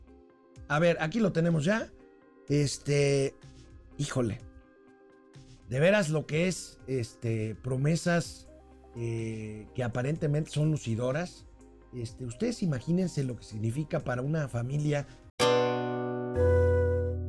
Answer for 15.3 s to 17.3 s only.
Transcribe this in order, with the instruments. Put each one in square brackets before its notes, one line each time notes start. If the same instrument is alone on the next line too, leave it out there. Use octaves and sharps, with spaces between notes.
[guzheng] B2 D4 C6 [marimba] B4
[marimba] F2 [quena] B4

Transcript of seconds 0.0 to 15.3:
A ver, aquí lo tenemos ya. Este, híjole. De veras lo que es este, promesas eh, que aparentemente son lucidoras. Este, ustedes imagínense lo que significa para una familia